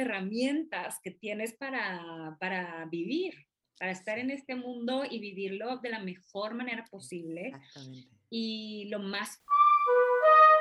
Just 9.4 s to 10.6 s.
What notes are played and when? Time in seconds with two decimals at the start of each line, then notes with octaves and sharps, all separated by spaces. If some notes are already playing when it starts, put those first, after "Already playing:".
9.50 D6
9.87 B4
10.22 D#5